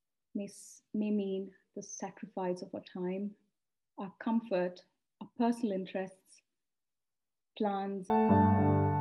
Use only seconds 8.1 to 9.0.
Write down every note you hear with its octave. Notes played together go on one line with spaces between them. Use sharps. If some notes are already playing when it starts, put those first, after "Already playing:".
Already playing: A3 F#5 A5
G2
D3